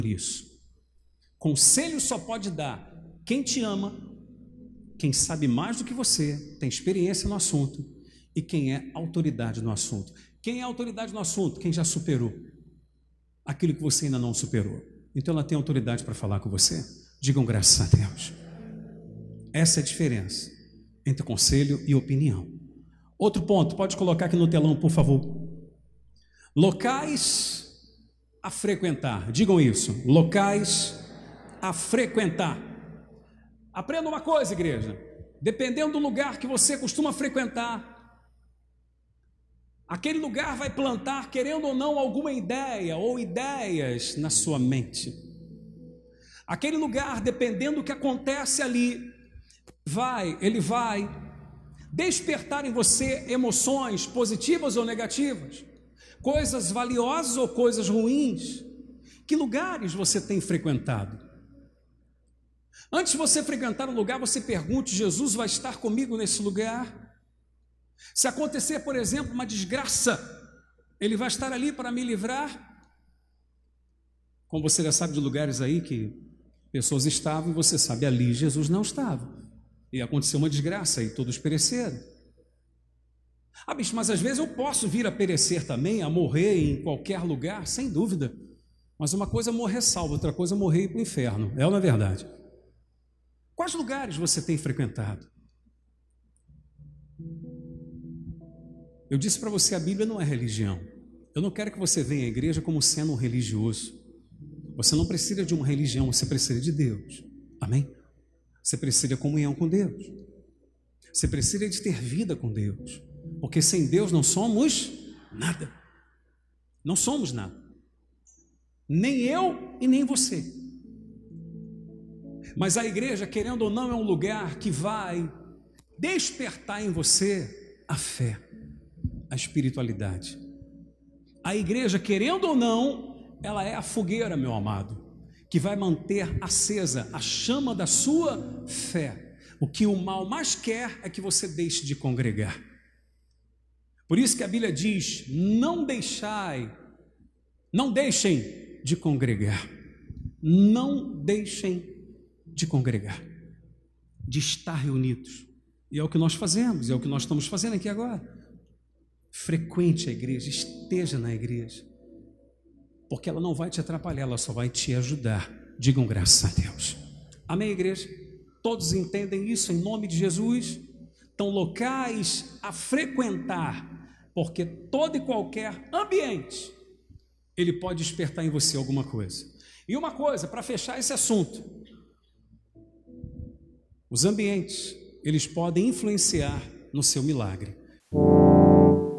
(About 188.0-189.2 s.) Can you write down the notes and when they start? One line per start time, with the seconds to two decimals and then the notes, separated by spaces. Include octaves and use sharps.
188.14 F2 A2 D3 G3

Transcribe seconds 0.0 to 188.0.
isso. Conselho só pode dar quem te ama, quem sabe mais do que você, tem experiência no assunto e quem é autoridade no assunto. Quem é autoridade no assunto? Quem já superou aquilo que você ainda não superou. Então ela tem autoridade para falar com você. Digam graças a Deus. Essa é a diferença entre conselho e opinião. Outro ponto, pode colocar aqui no telão, por favor. Locais a frequentar. Digam isso. Locais a frequentar. Aprenda uma coisa, igreja. Dependendo do lugar que você costuma frequentar, aquele lugar vai plantar, querendo ou não, alguma ideia ou ideias na sua mente. Aquele lugar, dependendo do que acontece ali, vai, ele vai despertar em você emoções positivas ou negativas, coisas valiosas ou coisas ruins. Que lugares você tem frequentado? Antes de você frequentar um lugar, você pergunte: Jesus vai estar comigo nesse lugar? Se acontecer, por exemplo, uma desgraça, Ele vai estar ali para me livrar? Como você já sabe de lugares aí que pessoas estavam e você sabe ali Jesus não estava. E aconteceu uma desgraça e todos pereceram. Ah, bicho, mas às vezes eu posso vir a perecer também, a morrer em qualquer lugar, sem dúvida. Mas uma coisa é morrer salvo, outra coisa é morrer para o inferno. É ou não é verdade? Quais lugares você tem frequentado? Eu disse para você, a Bíblia não é religião. Eu não quero que você venha à igreja como sendo um religioso. Você não precisa de uma religião, você precisa de Deus. Amém? Você precisa de comunhão com Deus. Você precisa de ter vida com Deus. Porque sem Deus não somos nada. Não somos nada. Nem eu e nem você. Mas a igreja, querendo ou não, é um lugar que vai despertar em você a fé, a espiritualidade. A igreja, querendo ou não, ela é a fogueira, meu amado que vai manter acesa a chama da sua fé. O que o mal mais quer é que você deixe de congregar. Por isso que a Bíblia diz: não deixai, não deixem de congregar. Não deixem de congregar, de estar reunidos. E é o que nós fazemos, é o que nós estamos fazendo aqui agora. Frequente a igreja, esteja na igreja porque ela não vai te atrapalhar, ela só vai te ajudar. Digam graças a Deus. Amém, igreja? Todos entendem isso em nome de Jesus? Então, locais a frequentar, porque todo e qualquer ambiente ele pode despertar em você alguma coisa. E uma coisa, para fechar esse assunto, os ambientes, eles podem influenciar no seu milagre.